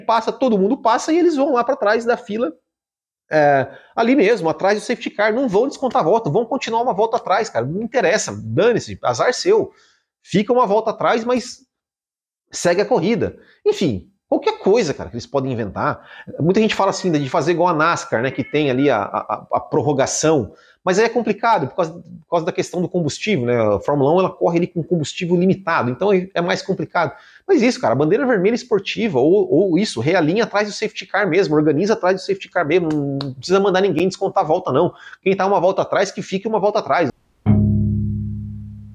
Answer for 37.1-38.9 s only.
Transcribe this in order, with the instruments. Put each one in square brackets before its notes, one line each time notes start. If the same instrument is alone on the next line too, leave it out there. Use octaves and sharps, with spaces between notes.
[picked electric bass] G#1 C#2